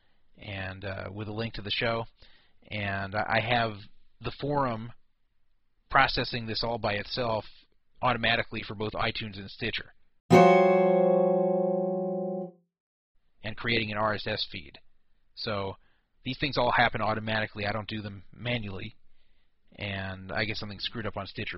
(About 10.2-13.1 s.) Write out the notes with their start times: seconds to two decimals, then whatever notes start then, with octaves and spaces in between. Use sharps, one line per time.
10.30 F3 G3 F#4 G#4 C5 C#5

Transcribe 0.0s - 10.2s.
and uh, with a link to the show, and I have the forum processing this all by itself automatically for both iTunes and Stitcher,